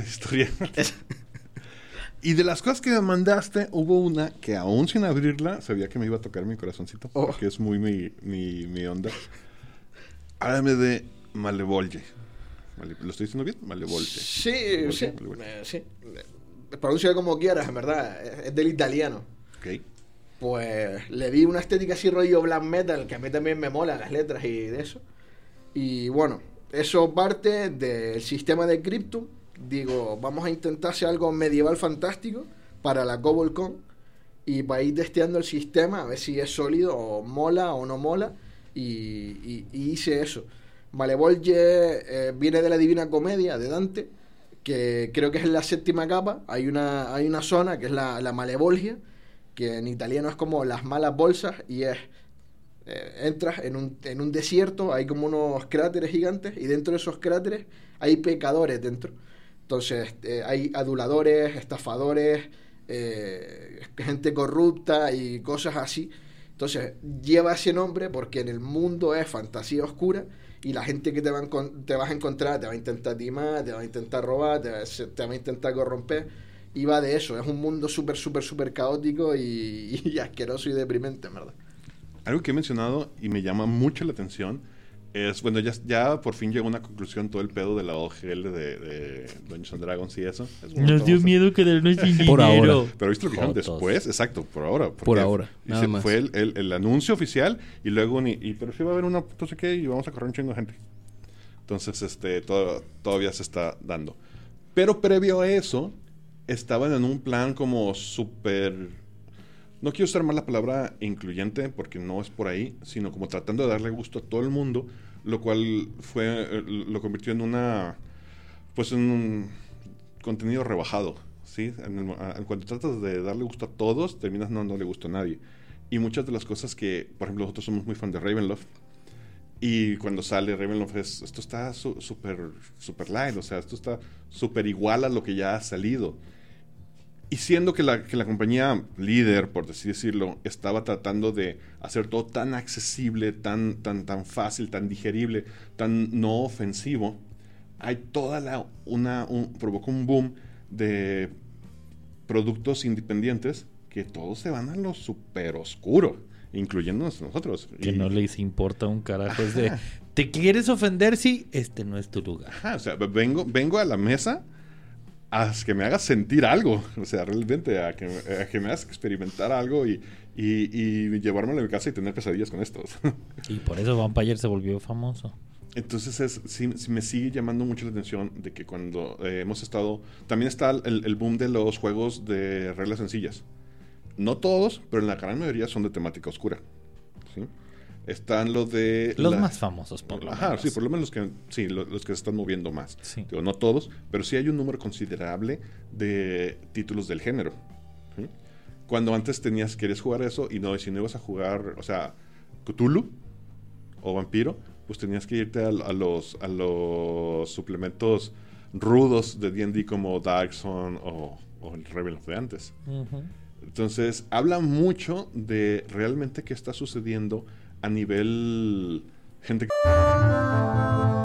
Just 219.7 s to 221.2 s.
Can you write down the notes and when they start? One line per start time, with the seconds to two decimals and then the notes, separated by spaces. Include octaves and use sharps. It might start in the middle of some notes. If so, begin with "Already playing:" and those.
Already playing: D5
219.85 E2 D4
219.96 F2
220.07 G#2 D4
220.18 A2
220.29 C4
220.51 A3
220.73 A2 C4
220.88 A2
220.96 A3